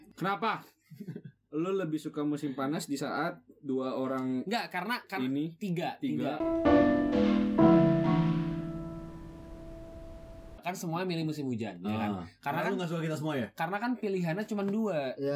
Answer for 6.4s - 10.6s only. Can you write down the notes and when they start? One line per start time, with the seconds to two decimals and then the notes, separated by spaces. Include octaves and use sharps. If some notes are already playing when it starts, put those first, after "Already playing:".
Already playing: E4
6.65 B3 D4 F4 B4 F5
7.12 G#3 B3 E4 B4 D5
7.58 D3 F3 A3 E4
8.04 E3 A3 D4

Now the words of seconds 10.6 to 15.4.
Tiga. kan semua milih musim hujan, ya kan? Ah. Karena Karena kan lu gak suka kita semua ya? karena kan pilihannya cuma dua Iya.